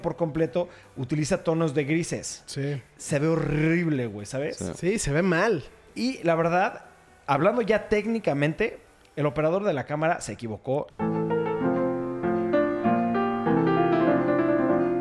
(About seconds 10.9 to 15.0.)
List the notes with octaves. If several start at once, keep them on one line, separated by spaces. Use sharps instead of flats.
A2 E3 A4
A4
A#4
A4
C3 F3 C4
C4
A2 F3
D4
A#2 F3 F4
G4
C3 E3 A#4
A4
G4
F4
E4
C4
C3 F3 D4
C4
D4
E4
D4
C4
C3 F3 D4
F4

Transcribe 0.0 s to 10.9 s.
por completo, utiliza tonos de grises. Sí. Se ve horrible, güey, ¿sabes? Sí. Sí, se ve mal. Y la verdad, hablando ya técnicamente, el operador de la cámara se equivocó.